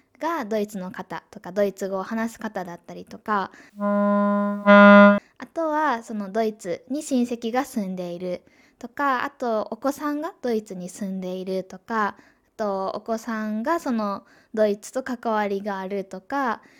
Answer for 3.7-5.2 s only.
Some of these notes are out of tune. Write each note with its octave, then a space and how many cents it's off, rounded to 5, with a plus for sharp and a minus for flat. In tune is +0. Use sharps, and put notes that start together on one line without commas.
G#3 -35
G#3 -40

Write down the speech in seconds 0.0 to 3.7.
がドイツの方とかドイツ語を話す方だったりとか、